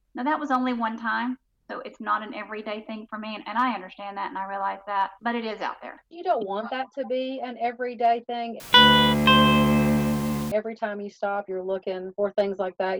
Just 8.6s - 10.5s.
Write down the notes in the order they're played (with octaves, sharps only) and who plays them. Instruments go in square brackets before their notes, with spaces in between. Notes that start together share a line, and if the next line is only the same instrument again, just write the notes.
[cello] D2 [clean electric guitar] B4
[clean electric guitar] C5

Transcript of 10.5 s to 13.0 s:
Every time you stop, you're looking for things like that.